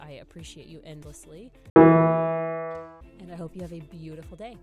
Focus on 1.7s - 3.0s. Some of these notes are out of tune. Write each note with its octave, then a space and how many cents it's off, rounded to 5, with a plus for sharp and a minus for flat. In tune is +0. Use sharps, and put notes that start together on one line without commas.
E3 -15